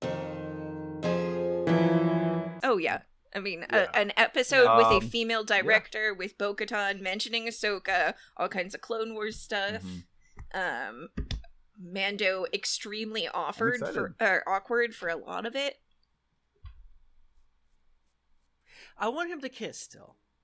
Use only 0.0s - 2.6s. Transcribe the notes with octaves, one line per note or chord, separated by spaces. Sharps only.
F2 D#3
F2 F3 G#4
F#2 E3 F3 E4